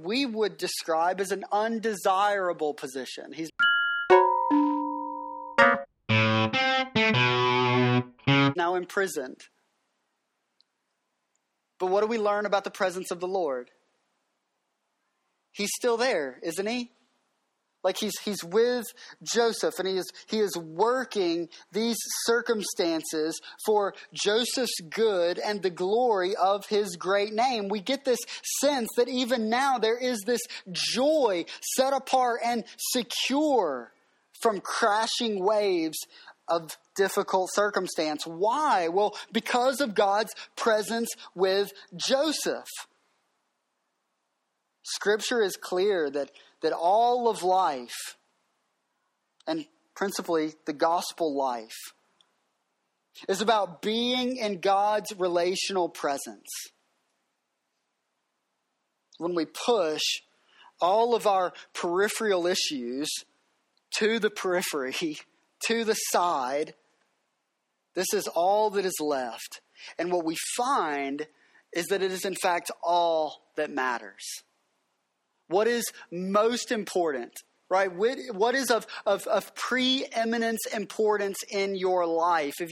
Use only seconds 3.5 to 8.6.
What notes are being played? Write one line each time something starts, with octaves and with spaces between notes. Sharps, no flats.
F6 G#6 F#7
F#4 C5 C#5 A#5 B5
D4
A#3 B3 C#5 F5 A#5 G#6 A#6
A2
C4
A3
B2
C#3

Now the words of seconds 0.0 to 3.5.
we would describe as an undesirable position. He's